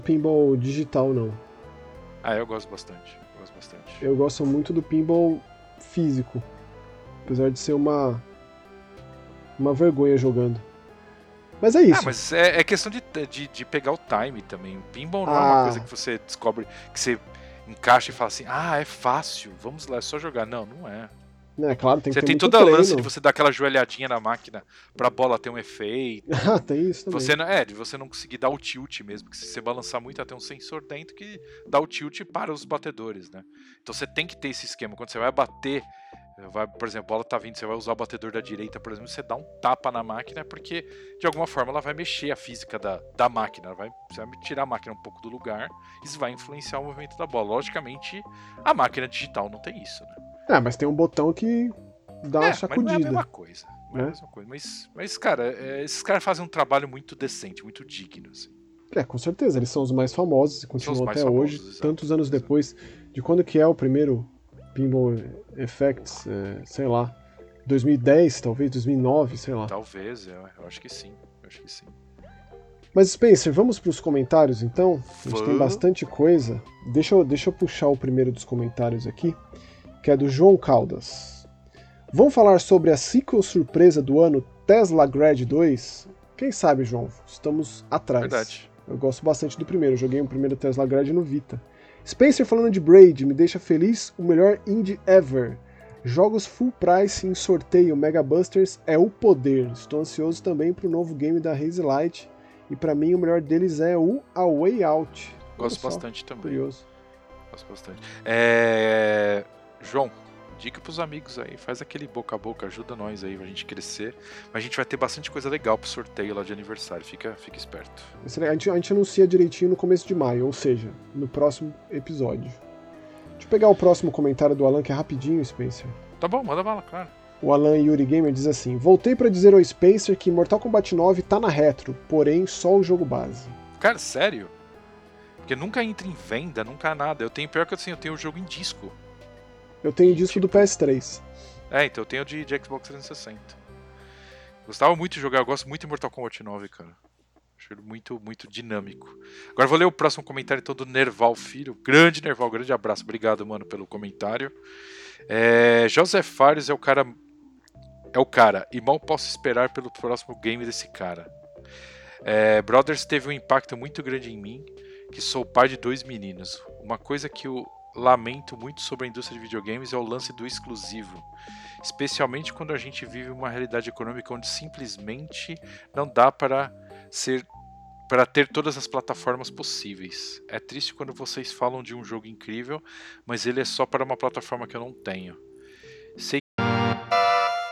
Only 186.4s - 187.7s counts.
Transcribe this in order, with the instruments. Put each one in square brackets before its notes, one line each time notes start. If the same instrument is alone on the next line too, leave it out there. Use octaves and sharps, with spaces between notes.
[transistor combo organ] G2 A#2 F5
[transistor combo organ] B4 D5 E6 [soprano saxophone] F5